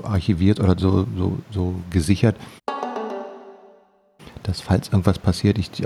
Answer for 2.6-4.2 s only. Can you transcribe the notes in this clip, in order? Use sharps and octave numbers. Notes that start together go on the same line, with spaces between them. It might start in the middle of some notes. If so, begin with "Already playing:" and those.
C#4
B3
A3
G3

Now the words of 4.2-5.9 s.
dass falls irgendwas passiert, ich